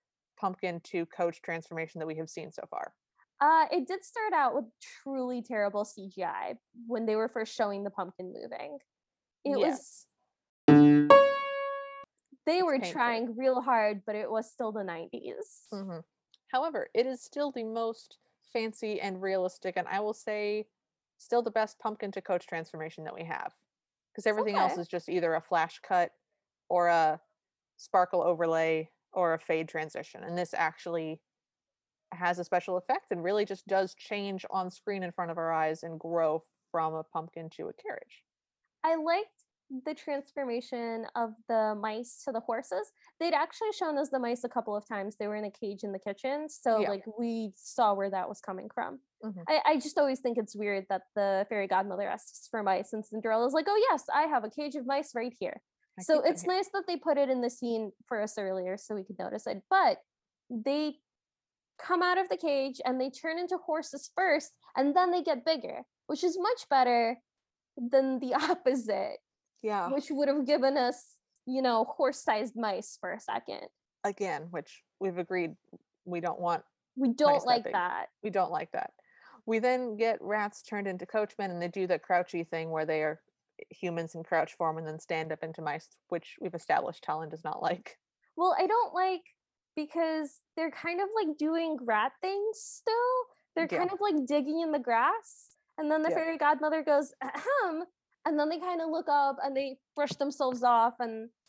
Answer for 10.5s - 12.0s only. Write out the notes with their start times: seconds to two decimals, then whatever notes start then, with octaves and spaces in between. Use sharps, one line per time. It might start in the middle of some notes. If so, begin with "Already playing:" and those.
10.68 D3
11.10 C#5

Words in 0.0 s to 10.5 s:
pumpkin to coach transformation that we have seen so far. Uh, it did start out with truly terrible CGI when they were first showing the pumpkin moving. It was